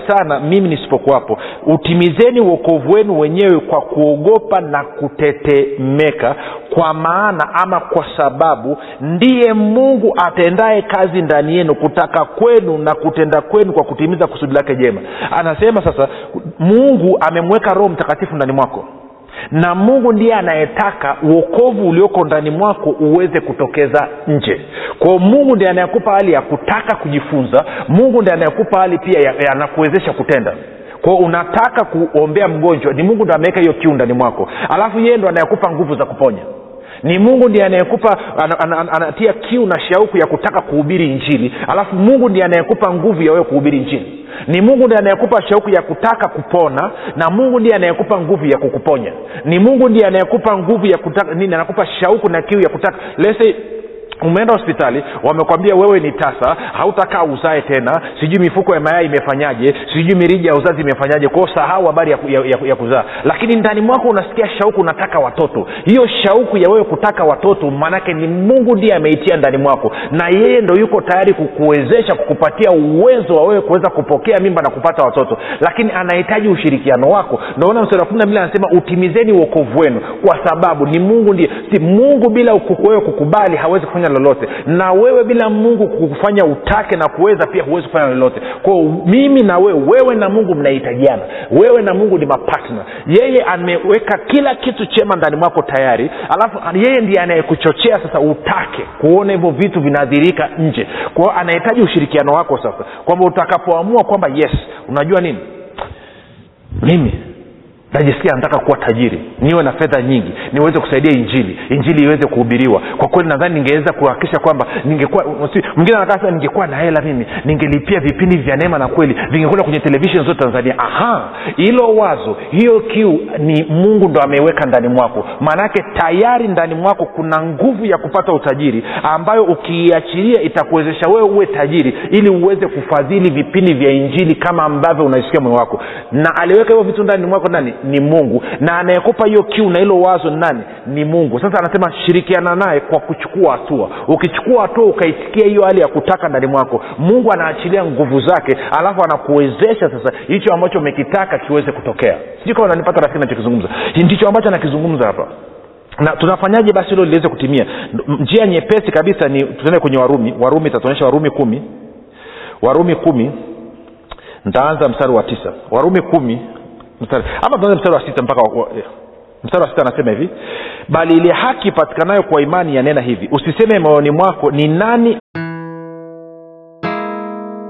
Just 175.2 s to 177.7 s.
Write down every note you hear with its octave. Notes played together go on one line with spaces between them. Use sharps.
E3
G#3 A#3 E4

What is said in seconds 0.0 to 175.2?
sana mimi nisipokuwapo. Utimizeni uokovu wenu wenyewe kwa kuogopa na kutetemeka kwa maana ama kwa sababu ndiye mungu atendaye kazi ndani yenu kutaka kwenu na kutenda kwenu kwa kutimiza kusudi lake jema. Anasema sasa mungu amemweka roho mtakatifu ndani mwako na mungu ndiye anayetaka uokovu ulioko ndani mwako uweze kutokeza nje. Kwao mungu ndiye anayekupa hali ya kutaka kujifunza. Mungu ndiye anayekupa hali pia anakuwezesha kutenda. Kwao unataka kuombea mgonjwa ni mungu ndo ameweka hiyo kiu ndani mwako. Alafu yeye ndo anayekupa nguvu za kuponya ni mungu ndiye anayekupa anatia ana, ana, ana kiu na shauku ya kutaka kuhubiri injili. Alafu mungu ndiye anayekupa nguvu ya wewe kuhubiri injili. Ni mungu ndiye anayekupa shauku ya kutaka kupona na mungu ndiye anayekupa nguvu ya kukuponya. Ni mungu ndiye anayekupa nguvu ya kutaka nini anakupa shauku na kiu ya kutaka. Lese umeenda hospitali wamekwambia wewe ni tasa hautakaa uzae tena sijui mifuko ya mayai imefanyaje sijui mirija ya uzazi imefanyaje kwao sahau habari ya, ya, ya, ya kuzaa. Lakini ndani mwako unasikia shauku unataka watoto. Hiyo shauku ya wewe kutaka watoto maanake ni mungu ndiye ameitia ndani mwako. Na yeye ndo yuko tayari kukuwezesha kukupatia uwezo wa wewe kuweza kupokea mimba na kupata watoto. Lakini anahitaji ushirikiano wako. Naona mstari wa kumi na mbili anasema utimizeni uokovu wenu kwa sababu ni mungu ndiye. Si mungu bila wewe kukubali hawezi kufanya lolote. Na wewe bila mungu kufanya utake na kuweza pia huwezi kufanya lolote. Kwao mimi na wewe wewe na mungu mnahitajiana. Wewe na mungu ni mapatna yeye ameweka kila kitu chema ndani mwako tayari. Alafu yeye ndiye anayekuchochea sasa utake kuona hivyo vitu vinadhirika nje. Kwao anahitaji ushirikiano wako sasa. Kwamba utakapoamua kwamba yes unajua nini? Mimi najisikia nataka kuwa tajiri niwe na fedha nyingi niweze kusaidia injili injili iweze kuhubiriwa. Kwa kweli nadhani ningeweza kuhakikisha kwamba ningekuwa mwingine anataka ningekuwa na hela mimi ningelipia vipindi vya neema na kweli vingekwenda kwenye televishen zote tanzania. Aha hilo wazo hiyo kiu ni mungu ndo ameiweka ndani mwako. Maanaake tayari ndani mwako kuna nguvu ya kupata utajiri ambayo ukiiachilia itakuwezesha wewe uwe tajiri ili uweze kufadhili vipindi vya injili kama ambavyo unaisikia moyo wako. Na aliweka hivyo vitu ndani mwako nani ni mungu. Na anayekupa hiyo kiu na hilo wazo ni nani? Ni mungu. Sasa anasema shirikiana naye kwa kuchukua hatua. Ukichukua hatua ukaitikia hiyo hali ya kutaka ndani mwako mungu anaachilia nguvu zake alafu anakuwezesha sasa hicho ambacho umekitaka kiweze kutokea. Sijui kama nanipata rafiki nachokizungumza ndicho ambacho anakizungumza hapa. Na tunafanyaje basi hilo liweze kutimia? Njia nyepesi kabisa ni tuende kwenye warumi. Warumi itatuonyesha warumi kumi. Warumi kumi ntaanza mstari wa tisa. Warumi kumi mstari. Ama tuanze mstari wa sita mpaka wa- eh, mstari wa sita anasema hivi bali ile haki ipatikanayo kwa imani yanena hivi usiseme moyoni mwako ni nani